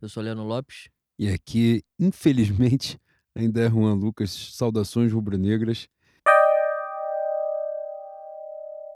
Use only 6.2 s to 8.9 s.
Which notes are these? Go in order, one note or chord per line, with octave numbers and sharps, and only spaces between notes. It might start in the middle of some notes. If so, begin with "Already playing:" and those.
D5 D#5 G5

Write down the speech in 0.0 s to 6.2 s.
Eu sou Leandro Lopes. E aqui, infelizmente, ainda é Juan Lucas. Saudações rubro-negras.